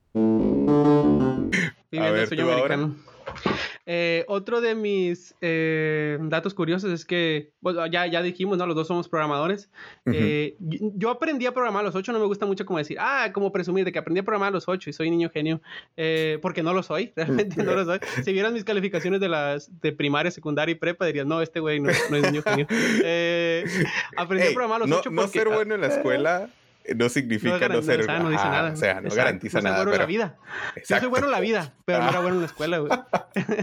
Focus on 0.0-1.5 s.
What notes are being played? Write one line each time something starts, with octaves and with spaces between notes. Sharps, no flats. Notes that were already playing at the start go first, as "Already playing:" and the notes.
A2
G#1
C#2
D3
D3
D2
C3
F#1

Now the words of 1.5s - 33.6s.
Viviendo el sueño americano. Eh, otro de mis eh, datos curiosos es que, ya, ya dijimos, ¿no? Los dos somos programadores. Eh, yo, aprendí a programar a los ocho, no me gusta mucho como decir, ah, como presumir de que aprendí a programar a los ocho y soy niño genio, porque no lo soy, realmente no lo soy. Si vieras mis calificaciones de las de primaria, secundaria y prepa, dirías, no, este güey no, es niño genio. aprendí a programar a los ocho porque... No ser bueno en la escuela no significa no, ser. no dice nada. O sea, no garantiza nada. Bueno en la vida. Yo soy bueno en la vida, pero no era bueno en la escuela, güey.